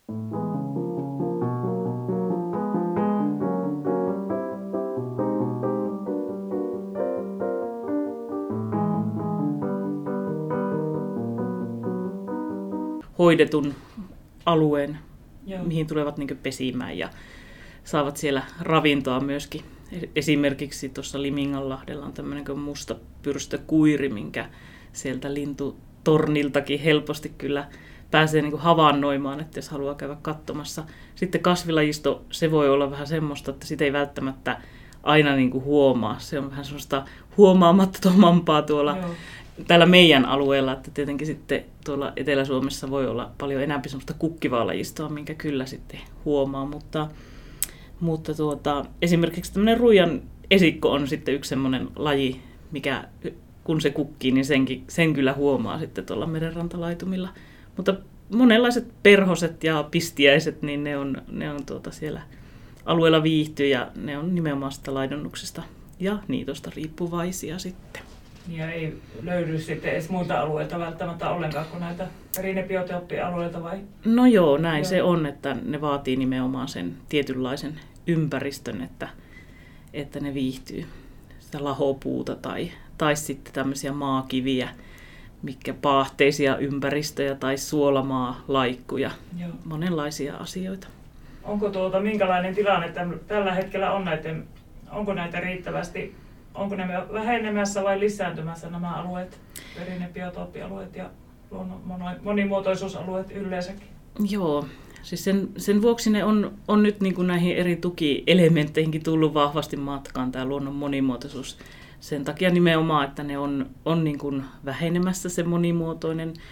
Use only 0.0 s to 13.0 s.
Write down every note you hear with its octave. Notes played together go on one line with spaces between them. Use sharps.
A2
E3 G#3 B3
C#3
F3 A#3
C#3
F3 A#3
B2
F#3 A#3
B2
F#3 A#3
F3
G#3 B3
F3
G#3 B3
D3
F#3 A#3 C#4 F#4
D3
F#3 A#3 C#4 F#4
G3
C4 E4 G4
G3
C4 E4 G4
B2
G#3 C4 D#4 G4
B2
G#3 C4 D#4 G4
G3
A#3 D4 F#4 B4
G3
A#3 D4 F#4 B4
G3
C4 F4 A#4 D5
G3
C4 F4 A#4 D5
A#3
D4 G4
A#3
D4 G4
A2
E3 G#3
A2
E3 G#3
D3
G3 B3
D3
G3 B3
D#3
G3 B3
D#3
G3 B3
A#2
F#3 B3
A#2
F#3 B3
G3
B3 D#4
G3
B3 D#4